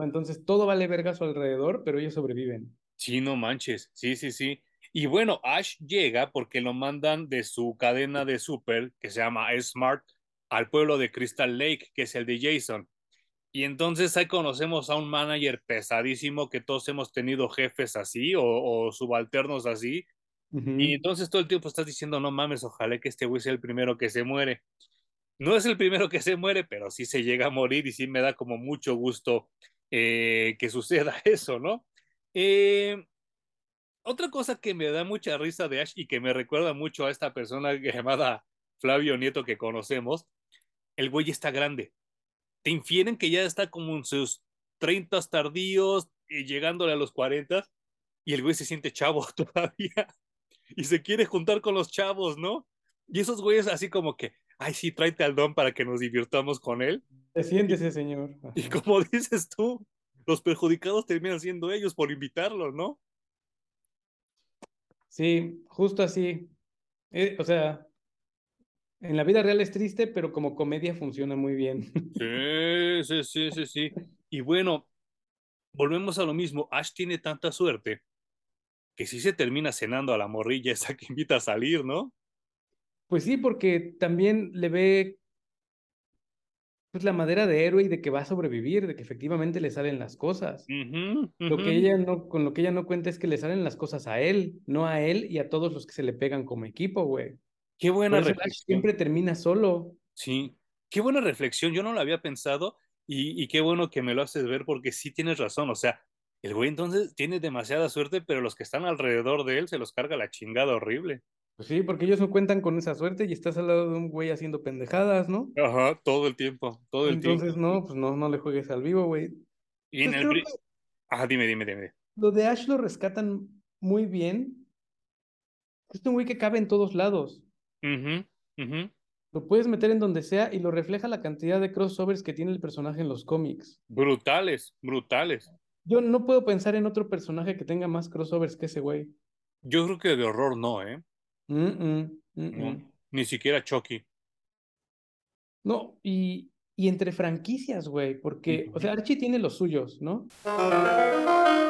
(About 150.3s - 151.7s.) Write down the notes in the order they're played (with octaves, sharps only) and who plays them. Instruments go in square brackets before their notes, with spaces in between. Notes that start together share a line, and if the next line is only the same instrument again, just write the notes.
[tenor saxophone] G#3
F#3
F3
A#3
B3
D#4
F4
D#4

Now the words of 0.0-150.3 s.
Entonces todo vale verga a su alrededor, pero ellos sobreviven. Sí, no manches. Sí, sí, sí. Y bueno, Ash llega porque lo mandan de su cadena de super, que se llama Smart, al pueblo de Crystal Lake, que es el de Jason. Y entonces ahí conocemos a un manager pesadísimo que todos hemos tenido jefes así o, o subalternos así. Y Ujú. entonces todo el tiempo estás diciendo, no mames, ojalá que este güey sea el primero que se muere. No es el primero que se muere, pero sí se llega a morir y sí me da como mucho gusto eh, que suceda eso, ¿no? Eh, otra cosa que me da mucha risa de Ash y que me recuerda mucho a esta persona llamada Flavio Nieto que conocemos, el güey está grande. Te infieren que ya está como en sus 30 tardíos y llegándole a los 40 y el güey se siente chavo todavía y se quiere juntar con los chavos, ¿no? Y esos güeyes así como que, ay, sí, tráete al don para que nos divirtamos con él. Siéntese, señor. y como dices tú, los perjudicados terminan siendo ellos por invitarlos, ¿no? Sí, justo así. Eh, o sea, en la vida real es triste, pero como comedia funciona muy bien. Sí, sí, sí, sí, sí. Y bueno, volvemos a lo mismo. Ash tiene tanta suerte que sí se termina cenando a la morrilla esa que invita a salir, ¿no? Pues sí, porque también le ve pues la madera de héroe y de que va a sobrevivir, de que efectivamente le salen las cosas. Lo que ella no, con lo que ella no cuenta es que le salen las cosas a él, no a él y a todos los que se le pegan como equipo, güey. Qué buena reflexión. siempre termina solo. Sí, qué buena reflexión. Yo no lo había pensado y, y qué bueno que me lo haces ver porque sí tienes razón. O sea, el güey entonces tiene demasiada suerte, pero los que están alrededor de él se los carga la chingada horrible. Pues sí, porque ellos no cuentan con esa suerte y estás al lado de un güey haciendo pendejadas, ¿no? Ajá, todo el tiempo, todo el Entonces, tiempo. no, pues no, no le juegues al vivo, güey. Y en Entonces el... que Ajá, dime, dime, dime. lo de Ash lo rescatan muy bien. Es un güey que cabe en todos lados. Lo puedes meter en donde sea y lo refleja la cantidad de crossovers que tiene el personaje en los cómics. Brutales, brutales. Yo no puedo pensar en otro personaje que tenga más crossovers que ese güey. Yo creo que de horror no, ¿eh? Mm, mm, mm, mm. ni siquiera Chucky. No, y, y entre franquicias, güey, porque, o sea, Archie tiene los suyos, ¿no?